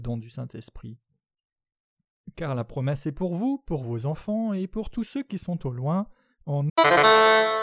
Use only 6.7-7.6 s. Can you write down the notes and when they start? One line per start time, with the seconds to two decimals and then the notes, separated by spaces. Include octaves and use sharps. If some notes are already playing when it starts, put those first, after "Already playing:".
6.78 E4
6.84 D3
6.91 F3
6.97 D3
7.03 A3